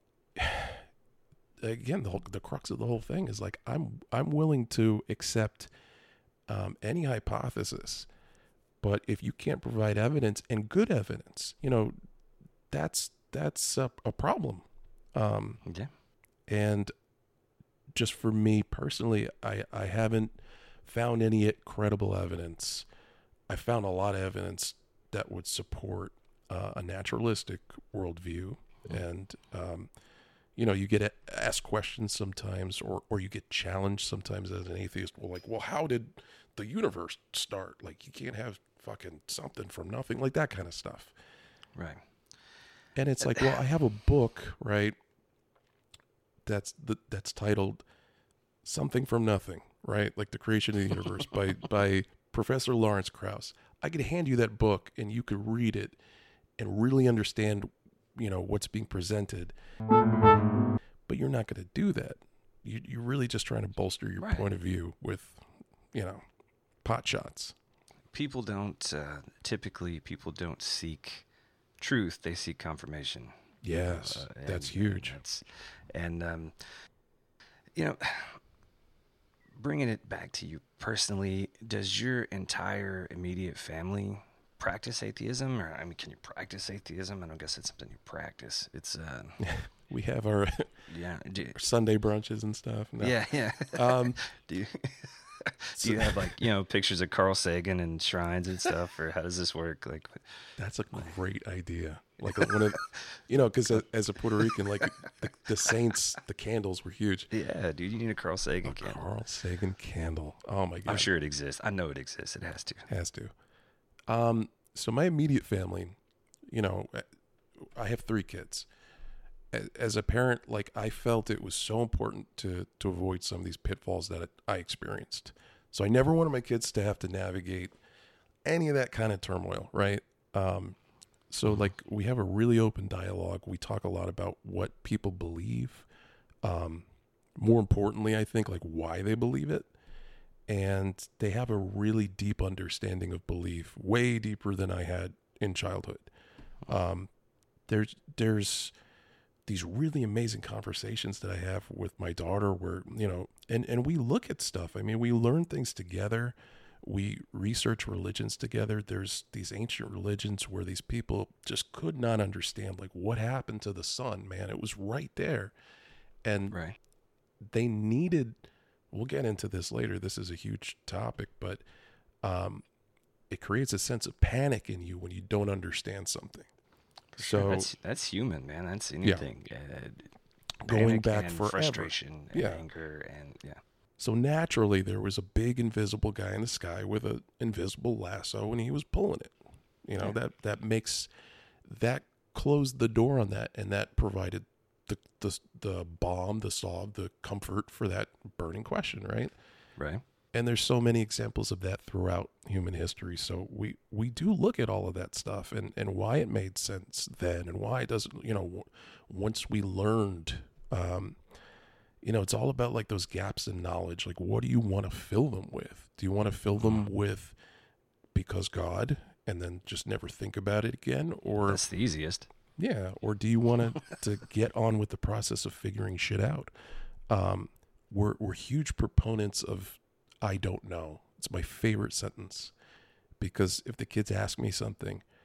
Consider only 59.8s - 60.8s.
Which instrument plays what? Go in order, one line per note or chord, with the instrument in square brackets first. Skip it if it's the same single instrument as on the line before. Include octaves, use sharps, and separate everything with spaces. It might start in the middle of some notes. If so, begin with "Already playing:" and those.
Already playing: [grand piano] A2
[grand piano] A#2 [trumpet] A4
[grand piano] A2
A2
[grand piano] G#2 [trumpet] A4
[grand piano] A2
B2